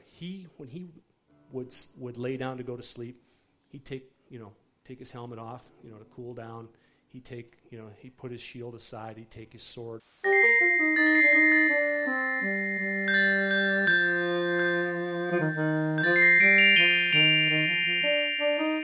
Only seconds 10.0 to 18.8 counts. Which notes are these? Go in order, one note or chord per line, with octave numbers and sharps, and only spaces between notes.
G4 A#6
C7
A#4 A#6
F4
F4
D#4
D#4 A6
A#6
C7
D4
D#4 A#6
A6
D4
C4
G3
G3
G6
A6
G6
F3 G6
G6
F3
D#3
D#3
G6
F3 A6
C7
A#6
G3 A#6 D7
D7 F7
F3 D#7 G7
D#3 D7 F7
D#3
F3
F3
D4
D4
D#4